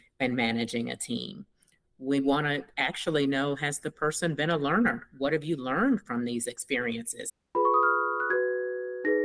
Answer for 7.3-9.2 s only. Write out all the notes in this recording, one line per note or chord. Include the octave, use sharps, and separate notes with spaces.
F4 G#4 B4 B5
C#6
D#6
F6
F#6
F#4 B4 G#6
D#4 G#4 B4 A#6